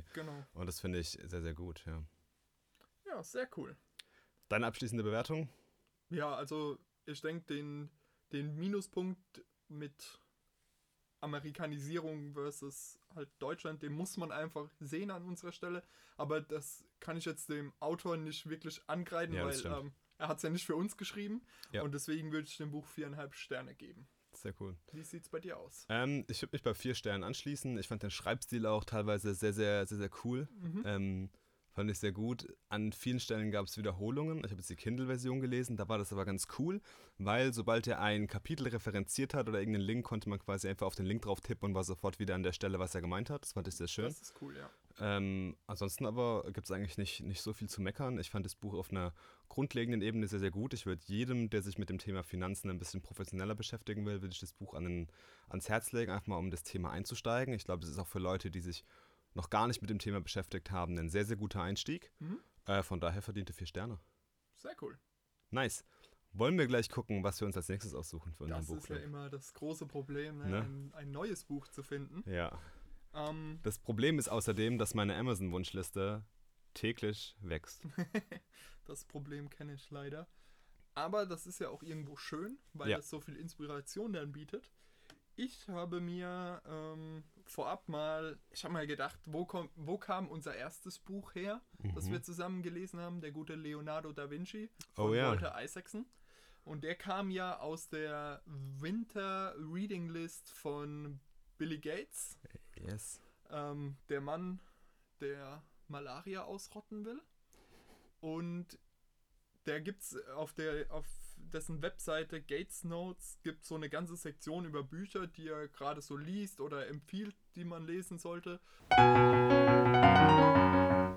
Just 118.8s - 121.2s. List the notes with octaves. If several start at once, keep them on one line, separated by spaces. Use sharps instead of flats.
F#5
B2 G#5
B2
B2
C#4
B2
B2
F#5
F#2 F5
F#5
D#3
A#5
C#4 B5
F#2
C#4
F#2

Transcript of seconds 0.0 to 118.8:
Ja, genau. Und das finde ich sehr, sehr gut, ja. Ja, sehr cool. Deine abschließende Bewertung? Ja, also ich denke, den, den Minuspunkt mit Amerikanisierung versus halt Deutschland, den muss man einfach sehen an unserer Stelle. Aber das kann ich jetzt dem Autor nicht wirklich angreifen, Ja, weil ähm, er hat es ja nicht für uns geschrieben. Ja. Und deswegen würde ich dem Buch viereinhalb Sterne geben. Sehr cool. Wie sieht's bei dir aus? Ähm, ich würde mich bei vier Sternen anschließen. Ich fand den Schreibstil auch teilweise sehr, sehr, sehr, sehr cool. Ähm, fand ich sehr gut. An vielen Stellen gab es Wiederholungen. Ich habe jetzt die Kindle-Version gelesen, da war das aber ganz cool, weil sobald er ein Kapitel referenziert hat oder irgendeinen Link, konnte man quasi einfach auf den Link drauf tippen und war sofort wieder an der Stelle, was er gemeint hat. Das fand ich sehr schön. Das ist cool, ja. Ähm, ansonsten aber gibt es eigentlich nicht, nicht so viel zu meckern. Ich fand das Buch auf einer grundlegenden Ebene sehr, sehr gut. Ich würde jedem, der sich mit dem Thema Finanzen ein bisschen professioneller beschäftigen will, würde ich das Buch an den, ans Herz legen, einfach mal um das Thema einzusteigen. Ich glaube, das ist auch für Leute, die sich noch gar nicht mit dem Thema beschäftigt haben, ein sehr, sehr guter Einstieg. Mhm. Äh, von daher verdiente vier Sterne. Sehr cool. Nice. Wollen wir gleich gucken, was wir uns als nächstes aussuchen für unseren Das ist ja immer das große Problem, ne? Ne? Ein, ein neues Buch zu finden. Ja. Ähm, Das Problem ist außerdem, dass meine Amazon-Wunschliste täglich wächst. Das Problem kenne ich leider. Aber das ist ja auch irgendwo schön, weil Ja. es so viel Inspiration dann bietet. Ich habe mir ähm, vorab mal, ich habe mal gedacht, wo, komm, wo kam unser erstes Buch her, das wir zusammen gelesen haben, der gute Leonardo da Vinci von Oh ja. Walter Isaacson. Und der kam ja aus der Winter Reading List von Billy Gates, Yes. ähm, der Mann, der Malaria ausrotten will. Und der gibt's auf der auf dessen Webseite Gates Notes gibt so eine ganze Sektion über Bücher, die er gerade so liest oder empfiehlt, die man lesen sollte.